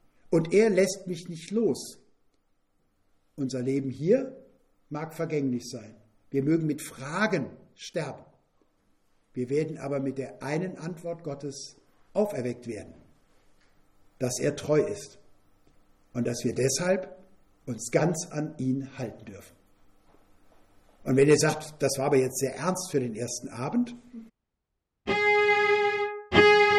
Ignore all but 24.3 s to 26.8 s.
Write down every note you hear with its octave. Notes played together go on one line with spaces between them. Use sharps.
G#4
G#4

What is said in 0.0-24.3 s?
Und er lässt mich nicht los. Unser Leben hier mag vergänglich sein. Wir mögen mit Fragen sterben. Wir werden aber mit der einen Antwort Gottes auferweckt werden, dass er treu ist und dass wir deshalb uns ganz an ihn halten dürfen. Und wenn ihr sagt, das war aber jetzt sehr ernst für den ersten Abend,